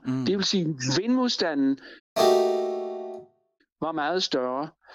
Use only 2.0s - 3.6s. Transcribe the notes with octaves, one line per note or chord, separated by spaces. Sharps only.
A3 A#3 D#4 F#4 G4